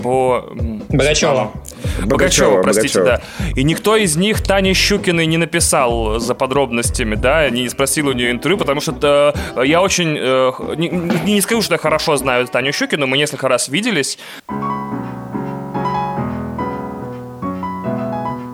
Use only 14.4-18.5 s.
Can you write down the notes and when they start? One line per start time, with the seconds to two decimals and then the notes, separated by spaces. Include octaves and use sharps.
14.49 C#2 C#3 G#3 B5
14.62 C#6
14.70 B5
14.91 C#2 B2 F#3 C#4
15.33 C#2 C#3 F#3
15.74 C#2 C#3 F#3 C#4 G#5
15.85 B5
15.94 G#5
16.16 E2 B2 G#3
16.58 C#2 C#3 F#3 B3 B5
17.00 B2 B3
17.42 F#2 F#3 C#4 C#6
17.63 B5
17.84 C#2 B2 G#3 B3 E5
17.98 E5
18.12 G#5
18.25 B2 B3 B5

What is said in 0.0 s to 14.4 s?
Бо... м, Богачева. Богачева, простите, Богачева. да. И никто из них Тане Щукиной не написал за подробностями, да, не спросил у нее интервью, потому что э, я очень... э, не, не скажу, что я хорошо знаю Таню Щукину, мы несколько раз виделись,